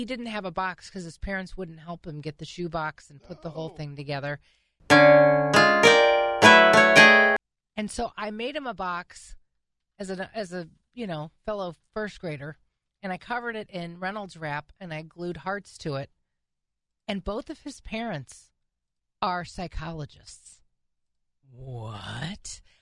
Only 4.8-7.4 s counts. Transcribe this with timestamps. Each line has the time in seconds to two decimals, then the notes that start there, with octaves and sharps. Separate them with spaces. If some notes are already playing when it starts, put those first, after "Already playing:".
4.90 D3 C#4
5.54 G#3 F4
5.83 A#4 D5 G5
6.42 F#3 A3 E4 B4 E5
6.73 A3 C#5
6.96 A3 G#4 D#5 G5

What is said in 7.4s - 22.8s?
And so I made him a box as a as a you know fellow first grader, and I covered it in Reynolds wrap and I glued hearts to it. And both of his parents are psychologists. What?